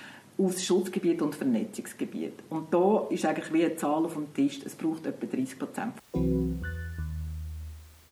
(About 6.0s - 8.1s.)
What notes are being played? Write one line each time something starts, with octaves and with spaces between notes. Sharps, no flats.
C2 E3 F#3 C4 F#4 B4
E2 F#6 A6
D#2